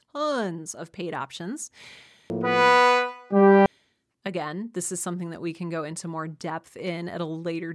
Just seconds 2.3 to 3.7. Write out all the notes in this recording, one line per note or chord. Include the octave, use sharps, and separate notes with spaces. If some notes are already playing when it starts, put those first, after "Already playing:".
Already playing: A2 F3 A#3
B3 B4
G3 G4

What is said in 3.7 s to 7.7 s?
Again, this is something that we can go into more depth in at a later